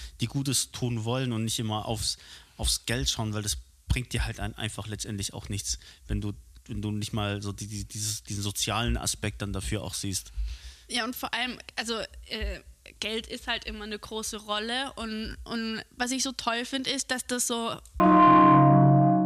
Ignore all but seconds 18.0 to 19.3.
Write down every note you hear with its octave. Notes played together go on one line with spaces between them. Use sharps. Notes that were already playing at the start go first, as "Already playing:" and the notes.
Already playing: F#3 D#4 F4
C#3
F#3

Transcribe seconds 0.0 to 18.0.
die Gutes tun wollen und nicht immer aufs, aufs Geld schauen, weil das bringt dir halt ein, einfach letztendlich auch nichts, wenn du, wenn du nicht mal so die, die, dieses, diesen sozialen Aspekt dann dafür auch siehst. Ja, und vor allem, also äh, Geld ist halt immer eine große Rolle. Und, und was ich so toll finde, ist, dass das so